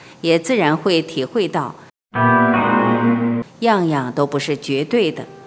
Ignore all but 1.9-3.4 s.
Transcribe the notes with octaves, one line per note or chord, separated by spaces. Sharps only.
A#2 B3 E4 G4
G#3 C4 D#4 F#4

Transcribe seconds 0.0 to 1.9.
也自然会体会到，